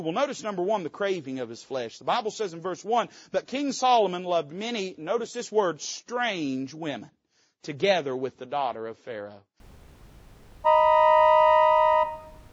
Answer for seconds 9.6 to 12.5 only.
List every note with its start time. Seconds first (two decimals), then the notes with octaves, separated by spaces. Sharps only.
10.65 D#5 A#5 B5